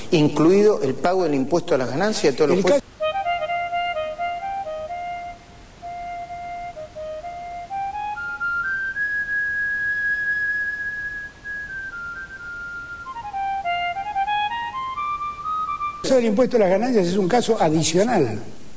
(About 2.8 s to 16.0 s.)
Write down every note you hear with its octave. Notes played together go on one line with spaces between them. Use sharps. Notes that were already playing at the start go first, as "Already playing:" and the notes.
D#5
G5
F5
D#5
F5
F5
D#5
F5
G5
D#5
F5
F5
F5
D#5
D#5
F5
G5
G#5
F6
F6
G6
G#6
G#6
G#6
G6
F6
G6
G6
F6
C6
A#5
G#5
G5
F5
G5
G#5
G5
G#5
A#5
C6
D6
D6
D#6
D6
D6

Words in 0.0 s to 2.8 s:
Incluido el pago del impuesto a las ganancias todos los El jueces.